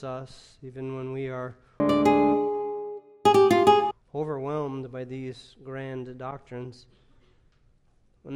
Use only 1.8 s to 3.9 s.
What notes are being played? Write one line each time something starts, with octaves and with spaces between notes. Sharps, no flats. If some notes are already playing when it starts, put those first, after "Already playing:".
Already playing: D2 D3 G#3 D4
D5
G#4
G#4
G4
F4
G#4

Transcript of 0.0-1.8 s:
us even when we are